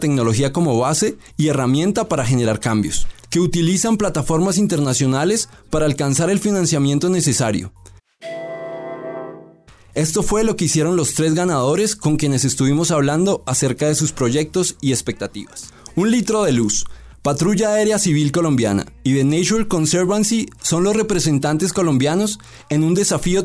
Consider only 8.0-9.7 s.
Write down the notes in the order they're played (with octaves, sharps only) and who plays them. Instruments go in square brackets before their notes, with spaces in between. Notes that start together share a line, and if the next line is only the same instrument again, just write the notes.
[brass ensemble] D2 C3 E3 [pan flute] E5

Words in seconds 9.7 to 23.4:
Esto fue lo que hicieron los tres ganadores con quienes estuvimos hablando acerca de sus proyectos y expectativas. Un litro de luz, Patrulla Aérea Civil Colombiana y The Nature Conservancy son los representantes colombianos en un desafío